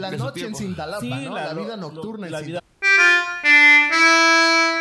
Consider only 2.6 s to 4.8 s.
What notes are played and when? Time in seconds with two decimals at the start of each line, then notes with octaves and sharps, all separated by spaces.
2.83 G4
2.98 F4
3.45 D4
3.92 E4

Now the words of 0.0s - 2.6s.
la noche en. Cintalapa, Sí, ¿no? La, lo- vida lo- nocturna La en vida